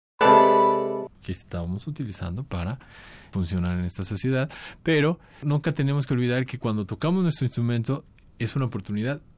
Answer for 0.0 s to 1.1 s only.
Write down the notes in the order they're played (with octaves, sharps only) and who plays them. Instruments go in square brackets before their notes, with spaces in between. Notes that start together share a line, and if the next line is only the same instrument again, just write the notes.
[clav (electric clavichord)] C3 G#3 B4 [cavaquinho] A4 D5 A5 [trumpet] B5